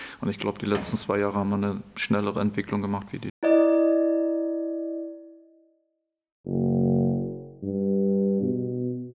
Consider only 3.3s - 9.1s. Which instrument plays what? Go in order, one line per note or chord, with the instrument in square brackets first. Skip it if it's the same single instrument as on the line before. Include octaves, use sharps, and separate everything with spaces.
[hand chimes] E4 D5 D#5
[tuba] F#1
G2
B2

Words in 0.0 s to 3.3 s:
Und ich glaube, die letzten zwei Jahre haben wir eine schnellere Entwicklung gemacht wie die